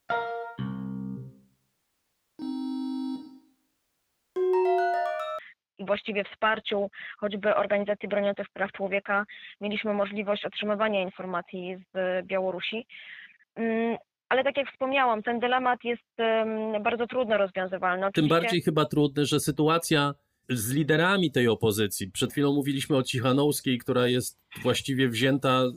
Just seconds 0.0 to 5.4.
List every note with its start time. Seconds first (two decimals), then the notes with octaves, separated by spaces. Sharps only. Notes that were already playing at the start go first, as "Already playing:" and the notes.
0.10 A#4 F5
0.59 C2
2.39 C4 D#4
4.36 F#4
4.53 A#5
4.65 F5
4.78 F#6
4.94 D#5
5.06 D6
5.20 E6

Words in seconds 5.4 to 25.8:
i właściwie wsparciu choćby organizacji broniących praw człowieka mieliśmy możliwość otrzymywania informacji z Białorusi. Ale tak jak wspomniałam, ten dylemat jest bardzo trudno rozwiązywalny. Oczywiście... Tym bardziej chyba trudny, że sytuacja z liderami tej opozycji, przed chwilą mówiliśmy o Cichanowskiej, która jest właściwie wzięta